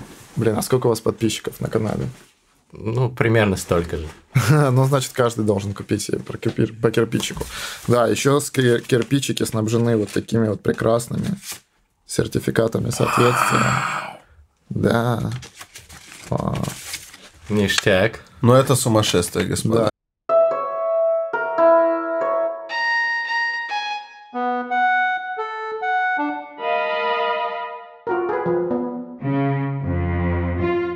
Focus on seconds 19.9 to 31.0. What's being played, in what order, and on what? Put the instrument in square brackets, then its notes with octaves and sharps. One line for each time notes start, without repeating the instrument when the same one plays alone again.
[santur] E5
C#5
A#4
E4
C#5
[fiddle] A#5
A#5
G#5
[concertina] B3
F#5
A4
F#5
D4
[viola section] A#4 D#5 F5 A5 B5
[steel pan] F4 F#4 A#4
G#4 B4
F3
B3
[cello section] C#3
F2
F4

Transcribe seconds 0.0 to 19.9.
Блин, а сколько у вас подписчиков на канале? Ну, примерно столько же. ну, значит, каждый должен купить себе по, кирпи- по кирпичику. Да, еще кирпичики снабжены вот такими вот прекрасными сертификатами соответствия. Да. А, Ништяк. Ну, это сумасшествие, господа.